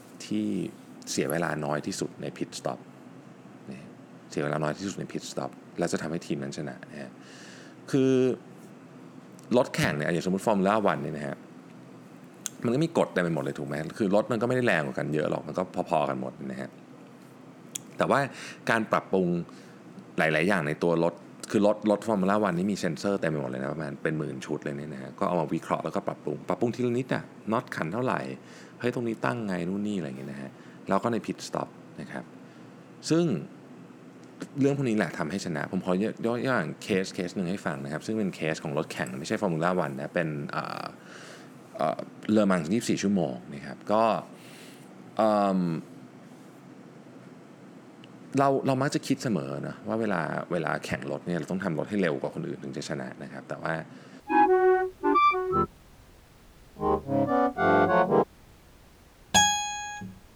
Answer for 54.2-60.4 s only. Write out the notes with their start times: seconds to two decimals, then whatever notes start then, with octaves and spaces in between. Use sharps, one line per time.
54.29 C4 D#4 E4 F#4 G#5
54.48 F#4
55.03 D4 F4 G4
55.15 D6
55.33 F#4
55.53 E2 D#3 G3 F4 G4 E6
56.77 D#2 D#3 G#3
57.04 G#2 C#3
57.27 B3 C#4 D5
57.58 G2 F3 A3 G4 F5 F#5
57.88 F3 F#3 A3 F4 C#5 F#5
58.07 D3 E3 G3 G#3 A#3
59.35 G#5